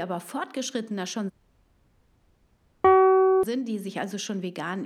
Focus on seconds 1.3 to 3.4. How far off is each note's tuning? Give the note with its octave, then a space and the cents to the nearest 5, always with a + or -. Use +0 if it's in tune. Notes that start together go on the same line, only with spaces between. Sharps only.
F#4 +40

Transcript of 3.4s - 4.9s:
sind, die sich also schon vegan